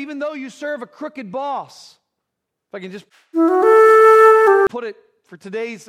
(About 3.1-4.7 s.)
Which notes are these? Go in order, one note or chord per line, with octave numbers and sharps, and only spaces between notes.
E4
F#4
A4
G4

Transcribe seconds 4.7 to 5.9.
put it for today's